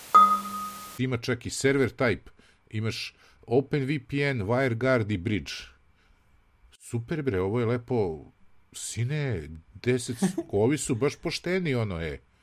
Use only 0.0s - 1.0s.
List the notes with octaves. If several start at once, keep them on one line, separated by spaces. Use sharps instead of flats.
D#6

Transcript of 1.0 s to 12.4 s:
ima čak i server type. Imaš OpenVPN, WireGuard i Bridge. Super bre, ovo je lepo sine, 10, ovi su baš pošteni ono je.